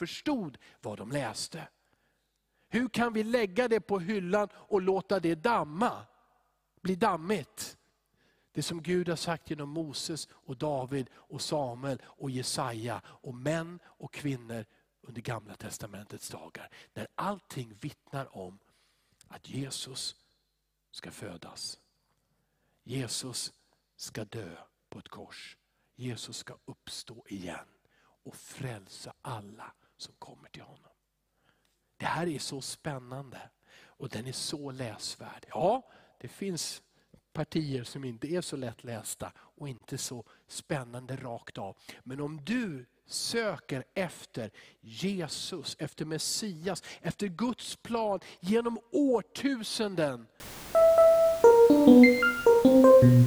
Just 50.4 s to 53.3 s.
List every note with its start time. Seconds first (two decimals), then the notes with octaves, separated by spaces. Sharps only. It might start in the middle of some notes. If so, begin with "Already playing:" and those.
50.75 E5
50.98 E5
51.44 A#4
51.70 D4
51.87 B3
52.03 C7
52.22 F6
52.46 A#4
52.65 C4
52.84 C5
53.02 B2